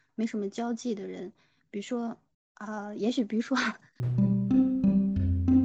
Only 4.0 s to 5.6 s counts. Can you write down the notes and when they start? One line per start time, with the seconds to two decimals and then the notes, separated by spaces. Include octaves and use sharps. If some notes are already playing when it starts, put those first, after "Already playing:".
Already playing: B2
4.18 G3
4.51 C4
4.84 G3
5.16 F2
5.48 C4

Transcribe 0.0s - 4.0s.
没什么交际的人，比如说啊、也许比如说，